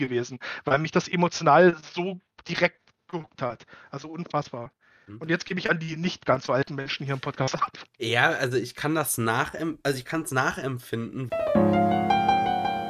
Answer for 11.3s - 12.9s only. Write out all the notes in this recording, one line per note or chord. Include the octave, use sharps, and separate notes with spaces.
E5
D#5
D5
G#2 F3 G#3 C#5
F5
F#5
G5
G5
F#5
G5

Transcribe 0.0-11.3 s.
gewesen, weil mich das emotional so direkt geguckt hat. Also unfassbar. Mhm. Und jetzt gebe ich an die nicht ganz so alten Menschen hier im Podcast ab. Ja, also ich kann das nachempfinden, also ich kann es nachempfinden,